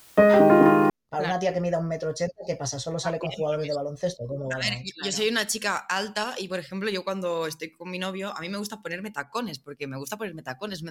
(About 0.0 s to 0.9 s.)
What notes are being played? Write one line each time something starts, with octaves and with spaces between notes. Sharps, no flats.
G#3 D#5
G4
D#3
F4
D#3
F4